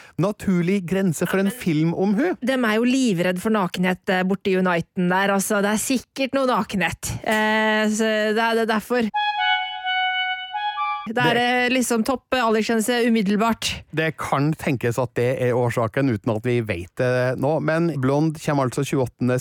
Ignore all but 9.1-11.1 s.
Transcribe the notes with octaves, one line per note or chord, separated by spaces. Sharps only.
G#5
F#5
F#5
G#5
D6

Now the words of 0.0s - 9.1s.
naturlig grense for en film om hun? De er jo livredd for nakenhet eh, borte i Uniten der, altså. Det er sikkert noe nakenhet. Eh, så det er det er derfor.